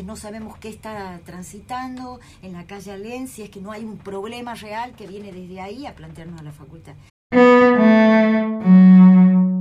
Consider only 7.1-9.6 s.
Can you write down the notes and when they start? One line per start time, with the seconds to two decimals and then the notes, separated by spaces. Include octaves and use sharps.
7.33 B3
7.77 A3
8.62 F#3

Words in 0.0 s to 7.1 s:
no sabemos qué está transitando en la calle Alén, si es que no hay un problema real que viene desde ahí a plantearnos a la facultad.